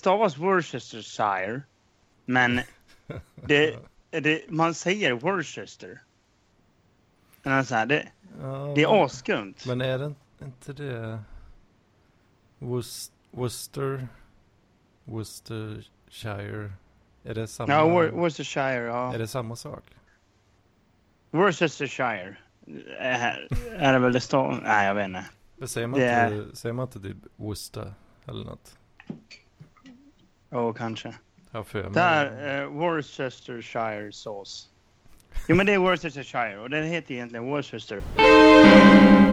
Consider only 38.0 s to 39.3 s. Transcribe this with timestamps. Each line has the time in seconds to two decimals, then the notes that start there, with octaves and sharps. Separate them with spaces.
38.19 D#4 A4 C5
38.64 G3 G#3 C#4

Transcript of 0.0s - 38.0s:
stavas Worcestershire. Men det, det, man säger Worcester. Men så här, det, ja, det är askumt. Men är det inte det Worcester? Worcestershire? Är det samma? Ja, Worcestershire, ja. Är det samma sak? Worcestershire. Är, är det väl det står? Nej, jag vet inte. Men säger man, det inte, säger man inte typ Worcester eller något? Ja, oh, kanske. Ja, för mig. Där, uh, Worcestershire sås. Jo, men det är Worcestershire och den heter egentligen Worcester.